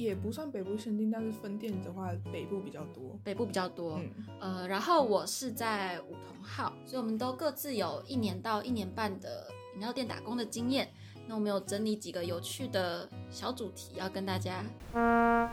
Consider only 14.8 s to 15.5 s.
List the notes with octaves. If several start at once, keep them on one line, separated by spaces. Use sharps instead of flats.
A#3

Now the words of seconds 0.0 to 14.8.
也不算北部限定，但是分店的话，北部比较多。北部比较多，嗯，呃，然后我是在五同号，所以我们都各自有一年到一年半的饮料店打工的经验。那我们有整理几个有趣的小主题要跟大家